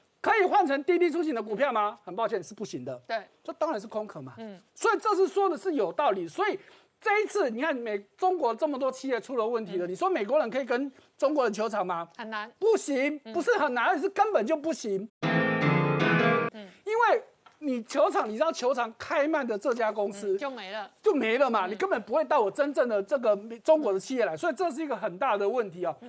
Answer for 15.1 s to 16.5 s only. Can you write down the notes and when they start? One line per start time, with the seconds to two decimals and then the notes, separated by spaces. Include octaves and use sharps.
15.22 A2 E3 G#3 A#3 C4
15.61 F2 D3 F3 G#3
15.99 C3 E3 G#3 A3 B3
16.19 A#3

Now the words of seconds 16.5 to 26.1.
嗯，因为你球场，你知道球场开曼的这家公司。就没了。就没了嘛，你根本不会到我真正的这个中国的企业来，所以这是一个很大的问题哦。